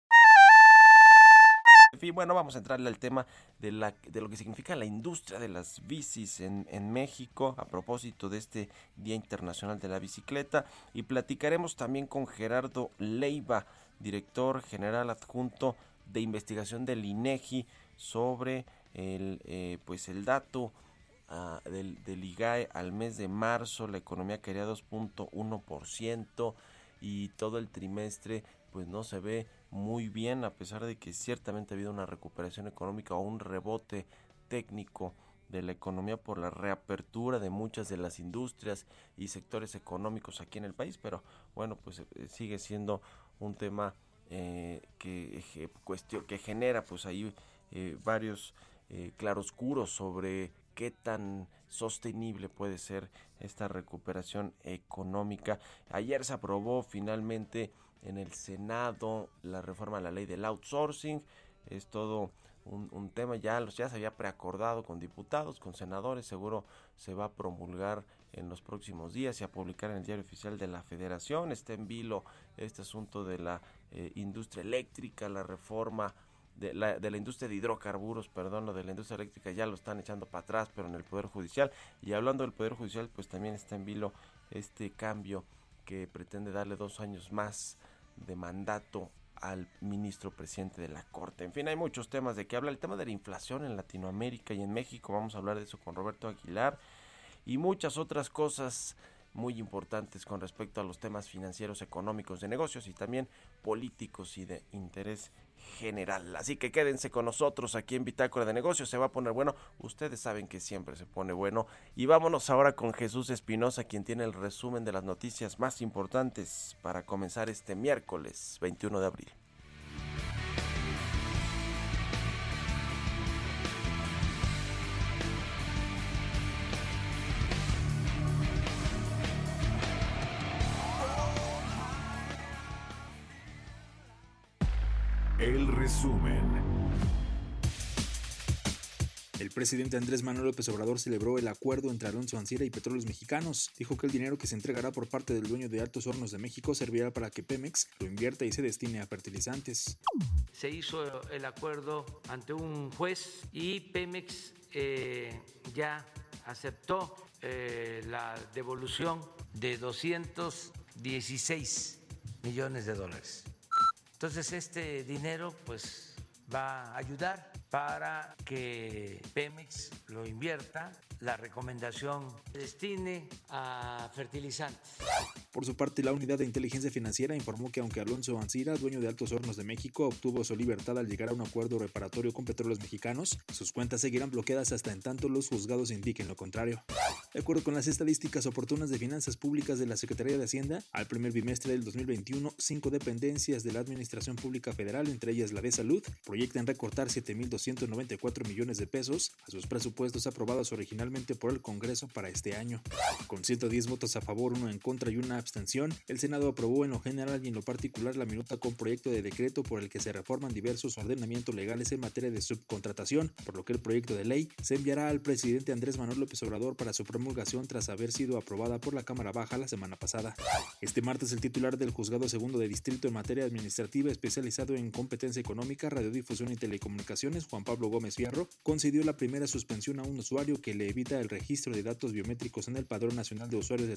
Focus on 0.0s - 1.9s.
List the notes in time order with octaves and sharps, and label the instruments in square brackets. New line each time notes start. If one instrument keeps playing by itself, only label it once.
[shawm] A#5
A5
G5
A5
A#5
A5